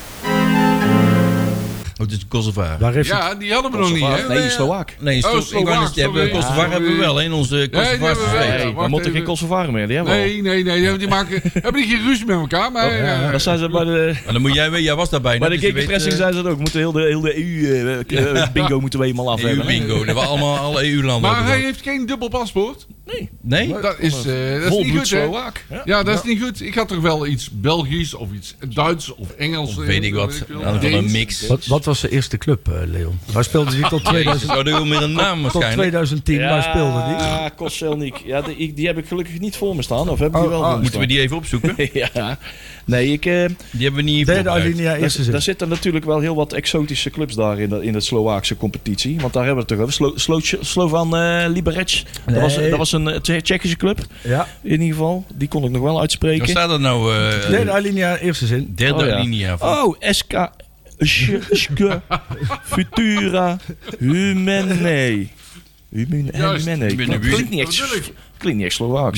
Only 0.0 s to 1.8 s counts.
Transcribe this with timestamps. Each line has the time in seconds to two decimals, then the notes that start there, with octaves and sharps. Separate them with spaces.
0.24 E3 G#3 C4 B5
0.53 A5
0.82 A2 F3 G#3 C4 G#5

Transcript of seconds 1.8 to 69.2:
Oh, het is een Kosovaar. waar heeft het- Ja, die hadden we nog niet, Kosovaar. hè? Nee, Slovaak. Nee, Oh, Slovaak. Kosovaar hebben we wel hè, in onze Kosovaarse hebben we moeten geen Kosovaren meer. Die hebben we al. Nee, nee, nee. Die maken, hebben die geen ruzie met elkaar. Maar, eh, Dan zijn ze bij de, Maar dan moet jij weten, jij was daarbij. bij de gegenpressing eh, zijn ze dat ook. We moeten heel de, heel de EU-bingo moeten we eenmaal af EU hebben. bingo. Dat we allemaal alle EU-landen maar hij heeft geen dubbel paspoort. Nee? Dat is, eh, dat is niet goed? Slovaak. Ja. Ja, dat is niet goed. Ik had toch wel iets Belgisch of iets Duits of Engels. Of eh, weet ik wat. Dan een mix. Wat, wat was zijn eerste club, eh, Leon? Waar speelde hij tot Jezus, 2000, oh, dat wil meer een naam tot waarschijnlijk. 2010? Waar speelde hij? Ja, Koscielnik. Ja, die, heb ik gelukkig niet voor me staan. Of heb ik die Oh, wel oh, Moeten we die even opzoeken? ja. Nee, ik... eh, Die hebben we niet Derde voorbereid. alinea, eerste daar, zin. daar zitten natuurlijk wel heel wat exotische clubs daar in de, in de Slovaakse competitie. Want daar hebben we het toch over. Slo, Slo, Slovan eh Liberec. Dat, was, Nee. dat was een eh, Tsje- Tsjechische club, Ja, in ieder geval. Die kon ik nog wel Waar uitspreken. staat dat nou? eh, derde alinea, eerste zin. derde Oh, ja. alinea. van- Oh, SK... Futura Humene. Humene. Humene. Klinkt niet Dat echt, klinkt niet echt Slovaaks.